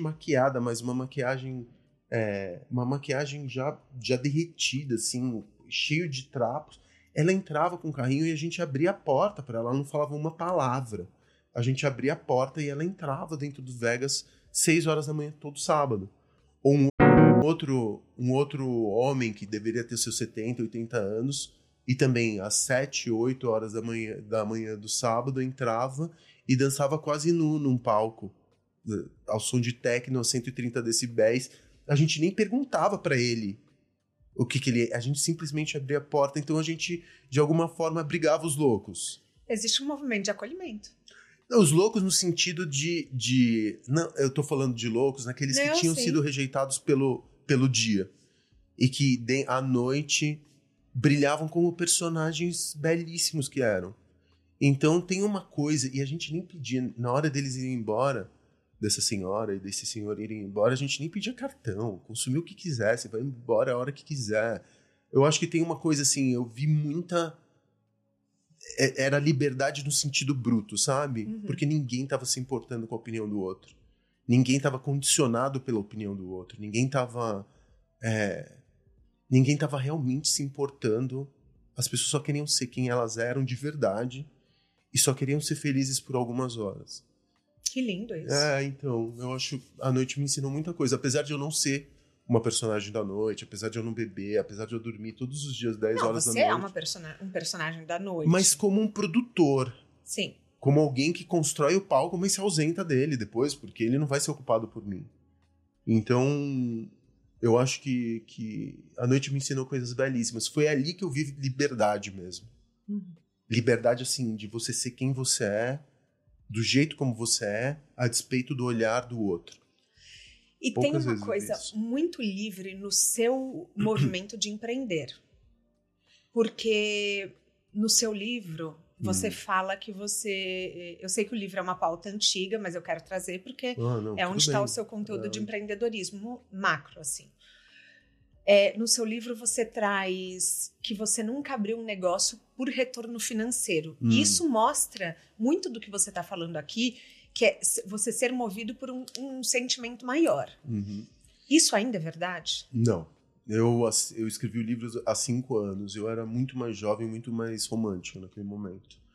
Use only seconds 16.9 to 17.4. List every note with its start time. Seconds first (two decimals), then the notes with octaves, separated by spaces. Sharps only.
17.00 A#2 D3 F#3 B3
17.17 D#3